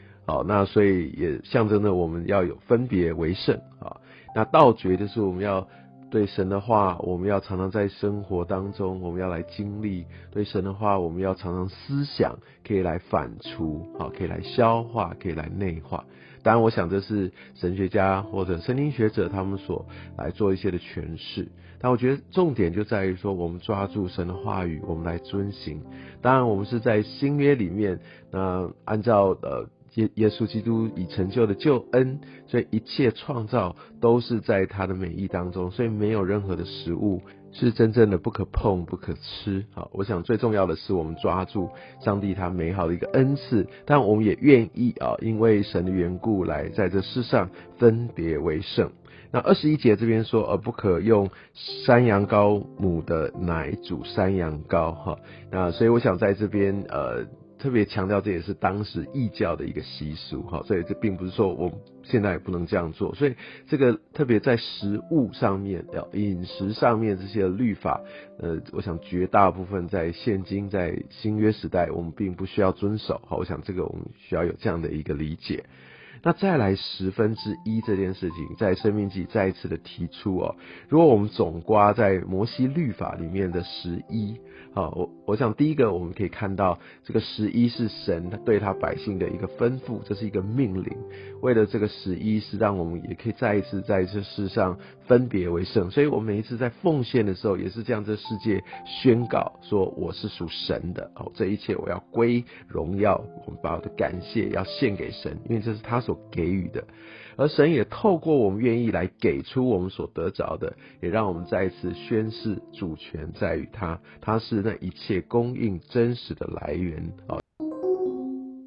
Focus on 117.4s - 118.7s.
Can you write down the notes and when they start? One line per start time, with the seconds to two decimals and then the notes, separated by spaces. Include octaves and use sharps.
117.60 D#4
117.71 C5
117.83 F#4
117.94 F#4
118.06 C4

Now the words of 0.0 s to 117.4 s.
好，那所以也象征着我们要有分别为圣啊。那道觉就是我们要对神的话，我们要常常在生活当中，我们要来经历对神的话，我们要常常思想，可以来反刍，好，可以来消化，可以来内化。当然，我想这是神学家或者圣经学者他们所来做一些的诠释。但我觉得重点就在于说，我们抓住神的话语，我们来遵行。当然，我们是在新约里面，那按照呃。耶耶稣基督已成就的救恩，所以一切创造都是在他的美意当中，所以没有任何的食物是真正的不可碰、不可吃。好，我想最重要的是我们抓住上帝他美好的一个恩赐，但我们也愿意啊，因为神的缘故来在这世上分别为圣。那二十一节这边说，而不可用山羊羔母的奶煮山羊羔。哈，那所以我想在这边呃。特别强调，这也是当时异教的一个习俗，哈，所以这并不是说我们现在也不能这样做。所以这个特别在食物上面，要饮食上面这些律法，呃，我想绝大部分在现今在新约时代，我们并不需要遵守，哈，我想这个我们需要有这样的一个理解。那再来十分之一这件事情，在生命记再一次的提出哦，如果我们总刮在摩西律法里面的十一，啊，我我想第一个我们可以看到，这个十一是神对他百姓的一个吩咐，这是一个命令。为了这个十一，是让我们也可以再一次在这世上分别为圣。所以我们每一次在奉献的时候，也是这样，这世界宣告说我是属神的哦，这一切我要归荣耀，我们把我的感谢要献给神，因为这是他。所给予的，而神也透过我们愿意来给出我们所得着的，也让我们再一次宣示主权在于他，他是那一切供应真实的来源啊！